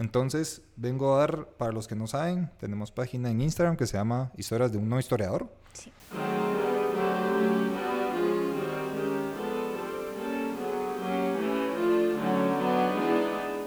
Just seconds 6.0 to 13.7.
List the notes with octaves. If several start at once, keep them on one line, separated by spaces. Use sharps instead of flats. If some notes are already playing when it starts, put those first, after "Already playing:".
D#3 F#3 A3 C4 G#4
G3 B3 D4
D3 F#3 A3 C4 G4
F#3 A3 C#4
G3 B3 D4 F#4
F3 G#3 C#4 F4
D#3 G3 C4 F#4
D#3 G#3 C#4 G4
F3 G#3 B3 D4 A4
G3 C4 A4
G3 A#3 C#4 A4
D3 F#3 B3 G#4
F#3 A#3 C#4 G4
E3 A3 C#4
F3 A3 D4 F4
D3 F#3 A3 C#4 D#4
F#3 B3 D4
E3 G#3 B3 D4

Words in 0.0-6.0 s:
Entonces, vengo a dar, para los que no saben, tenemos página en Instagram que se llama Historias de un no historiador.